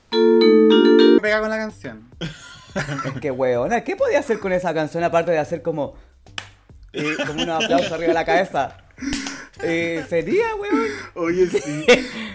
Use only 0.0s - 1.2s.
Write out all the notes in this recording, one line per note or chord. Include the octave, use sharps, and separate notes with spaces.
A#3 F4 A4
A3 D#4 A4
A#3 D4 F4 G4
A4
A#3 D4 F4 G4 A#4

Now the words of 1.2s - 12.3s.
pega con la canción. Es que weona, ¿qué podía hacer con esa canción aparte de hacer como. Eh, como un aplauso arriba de la cabeza? Eh, sería, weón. Oye, sí.